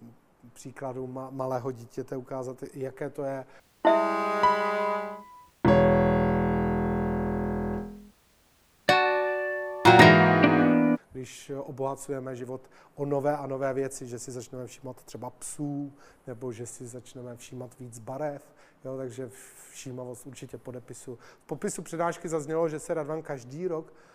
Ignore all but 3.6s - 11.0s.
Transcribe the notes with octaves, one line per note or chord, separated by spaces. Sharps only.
G3 G#3 E4 E5
B5
E1 C#5
F#4 D5 A5
A#2 F#3 F4 F#4 G5 A#5
G#2 E3 A#3 A#6 C7
B3 D4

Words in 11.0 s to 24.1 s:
když obohacujeme život o nové a nové věci, že si začneme všímat třeba psů, nebo že si začneme všímat víc barev, jo, takže všímavost určitě podepisu. V popisu přednášky zaznělo, že se Radvan každý rok